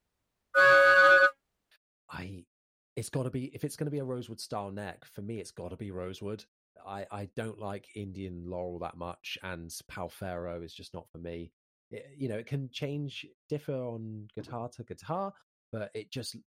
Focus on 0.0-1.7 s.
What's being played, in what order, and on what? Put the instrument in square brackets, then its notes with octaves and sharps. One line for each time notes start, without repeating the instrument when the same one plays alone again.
[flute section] C#5 D#6 F#6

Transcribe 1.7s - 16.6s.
I it's got to be if it's going to be a rosewood style neck for me it's got to be rosewood I, I don't like Indian laurel that much, and Pau Ferro is just not for me. It, you know, it can change, differ on guitar to guitar, but it just